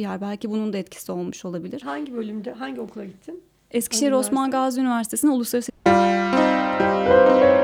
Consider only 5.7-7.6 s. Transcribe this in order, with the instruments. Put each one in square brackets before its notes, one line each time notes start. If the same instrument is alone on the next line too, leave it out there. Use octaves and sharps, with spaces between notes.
[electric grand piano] G3 [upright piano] F4
[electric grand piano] C4 D#4
[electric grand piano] G3 [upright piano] G4
[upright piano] B4
C5
[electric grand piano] C4 D#4
[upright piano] C#5